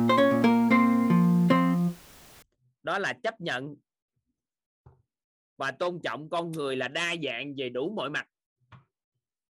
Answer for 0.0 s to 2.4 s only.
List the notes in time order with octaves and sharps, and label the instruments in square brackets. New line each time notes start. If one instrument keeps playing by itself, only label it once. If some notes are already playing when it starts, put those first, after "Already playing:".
Already playing: [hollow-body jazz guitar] A#2
C5
C#4 C#5
A#2
A#3 A#4
A#3 C4 C5
F3
F3 C4 C5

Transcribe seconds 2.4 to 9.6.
đó là chấp nhận và tôn trọng con người là đa dạng về đủ mọi mặt.